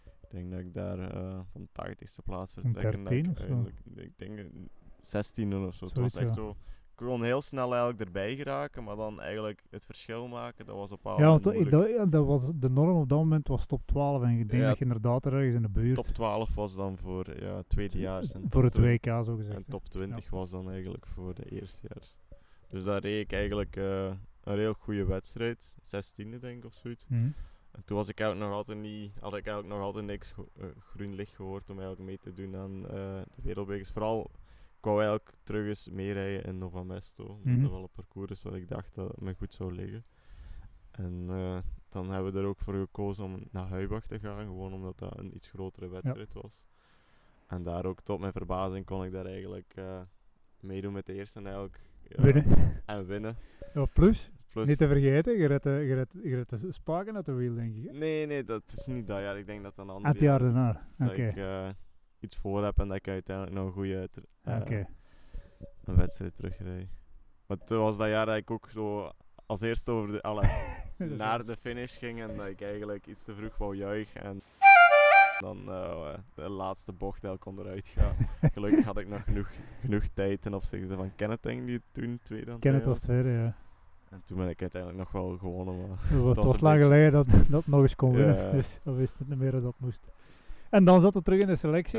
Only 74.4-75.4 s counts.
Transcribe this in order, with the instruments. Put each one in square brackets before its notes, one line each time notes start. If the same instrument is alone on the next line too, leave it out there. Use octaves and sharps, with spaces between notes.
[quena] G5
F5
D5
G5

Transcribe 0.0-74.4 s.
Ik denk dat ik daar eh, van 80ste plaats vertrek. en dat 13 ik of zo? eigenlijk- Ik denk een 16e of zo. Het Zoiets, was echt ja. zo. Ik kon heel snel eigenlijk erbij geraken, maar dan eigenlijk het verschil maken, dat was op een Ja, want dat, dat, was, de norm op dat moment was top 12 en ik denk Ja. dat je inderdaad ergens in de buurt Top 12 was dan voor ja, tweedejaars. en voor het WK zo En gezegd. hè. top 20 was dan eigenlijk voor de eerstejaars. Dus daar reed ik eigenlijk eh, een heel goede wedstrijd. 16e denk ik of zoiets. Mhm. En toen was ik eigenlijk nog altijd niet, had ik eigenlijk nog altijd niks eh, groen licht gehoord om eigenlijk mee te doen aan eh, de wereldbekers. Vooral, ik wou eigenlijk terug eens meerijden in Nova Mesto. Mhm. dat wel een parcours is wat ik dacht dat me goed zou liggen. En eh, dan hebben we er ook voor gekozen om naar Huibach te gaan. Gewoon omdat dat een iets grotere wedstrijd was. En daar ook tot mijn verbazing kon ik daar eigenlijk eh, meedoen met de eerste en eigenlijk ja, Winnen. en winnen. Ja, plus, Plus, niet te vergeten, je redt, de- je redt, je redt de spaken uit de wiel, denk ik. hè? nee, nee, dat is niet dat jaar. Ik denk dat een ander Het jaar daarna. Oké. eh, iets voor heb en dat ik uiteindelijk nog een goede eh, een wedstrijd terugrijd. Maar toen was dat jaar dat ik ook zo als eerste over de, alle, Dat naar de finish ging en dat ik eigenlijk iets te vroeg wou juichen en